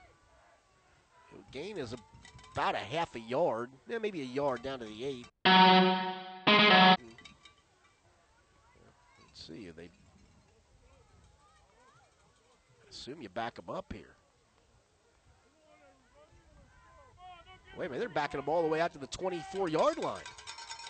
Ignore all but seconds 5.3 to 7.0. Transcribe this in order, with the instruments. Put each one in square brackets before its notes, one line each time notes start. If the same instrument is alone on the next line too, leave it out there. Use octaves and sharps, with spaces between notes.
[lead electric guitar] F#3
G#3
G#3
F#3